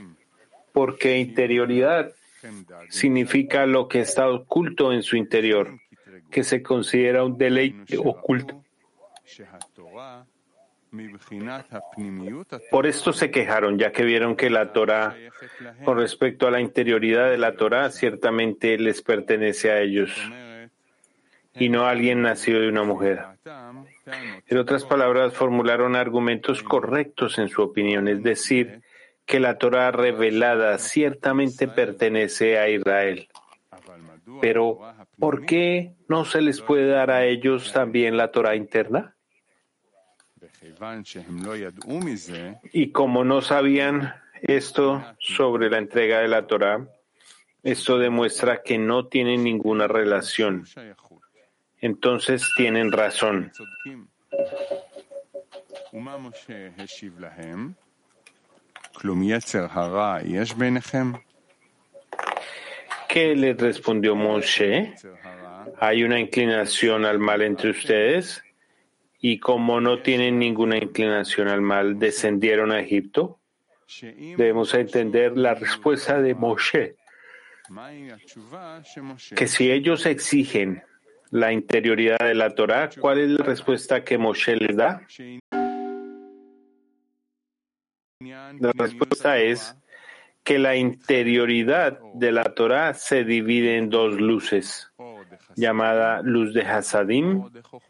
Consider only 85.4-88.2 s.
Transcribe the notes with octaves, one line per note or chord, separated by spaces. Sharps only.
B3 D4 G4 F#5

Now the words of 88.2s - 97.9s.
La respuesta es que la interioridad de la Torah se divide en dos luces, llamada luz de Hasadim